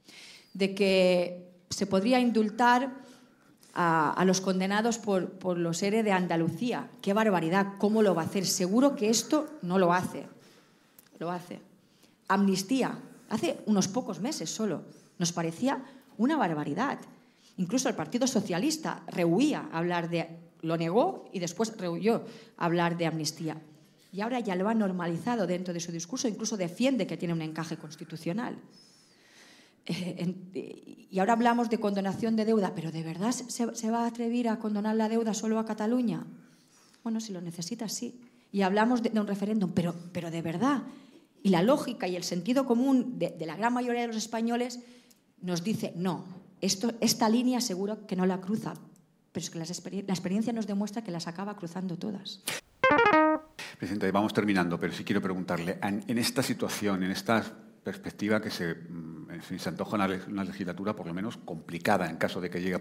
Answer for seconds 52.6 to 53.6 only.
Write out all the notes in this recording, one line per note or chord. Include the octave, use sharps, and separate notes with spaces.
C5
D4
A#4
G#4
D#4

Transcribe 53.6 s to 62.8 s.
Presidente, vamos terminando, pero sí quiero preguntarle, en, en esta situación, en esta perspectiva que se, se antoja una, una, legislatura por lo menos complicada en caso de que llegue a